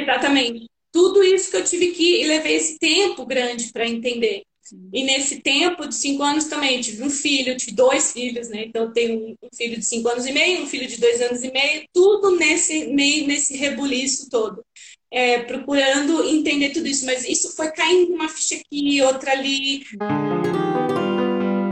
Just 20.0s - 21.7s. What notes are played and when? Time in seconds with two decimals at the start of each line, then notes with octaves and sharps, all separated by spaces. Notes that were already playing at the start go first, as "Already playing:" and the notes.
Already playing: G#3 G#4
20.09 D3
20.31 F3
20.44 G#4
20.53 D#3 G4
20.75 B3
20.89 G4
20.96 G3 F4
21.18 B3
21.40 G3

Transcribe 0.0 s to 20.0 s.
Exatamente. Tudo isso que eu tive que levei esse tempo grande para entender. E nesse tempo de cinco anos também tive um filho, tive dois filhos, né? Então eu tenho um filho de cinco anos e meio, um filho de dois anos e meio, tudo nesse meio nesse rebuliço todo. É, procurando entender tudo isso, mas isso foi caindo uma ficha aqui, outra ali.